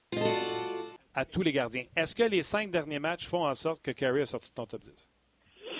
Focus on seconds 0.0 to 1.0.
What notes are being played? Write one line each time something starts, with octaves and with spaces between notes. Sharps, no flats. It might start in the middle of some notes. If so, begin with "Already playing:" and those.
F4 F#4 A4 D5 D#5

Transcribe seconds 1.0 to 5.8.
à tous les gardiens. Est-ce que les cinq derniers matchs font en sorte que Carey a sorti de ton top 10?